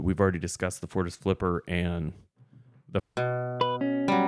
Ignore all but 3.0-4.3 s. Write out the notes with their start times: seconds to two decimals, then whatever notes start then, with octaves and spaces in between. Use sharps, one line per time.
3.17 B2
3.61 B4
3.81 C#4
4.08 F#3 G3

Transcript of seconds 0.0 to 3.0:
we've already discussed, the Fortis Flipper and the